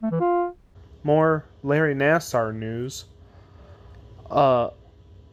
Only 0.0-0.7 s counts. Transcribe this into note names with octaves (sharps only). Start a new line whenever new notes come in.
A3
E3
F4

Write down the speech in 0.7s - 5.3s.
more Larry Nassar news. Uh,